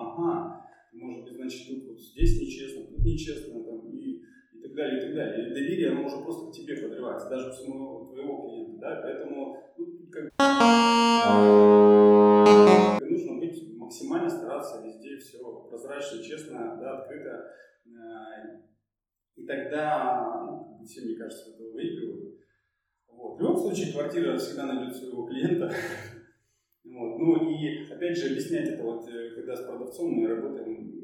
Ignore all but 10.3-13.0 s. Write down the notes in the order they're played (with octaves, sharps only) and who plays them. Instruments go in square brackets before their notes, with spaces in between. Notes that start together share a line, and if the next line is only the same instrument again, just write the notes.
[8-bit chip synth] C#4
A#3
[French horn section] G#2
[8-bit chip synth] G#3
F#3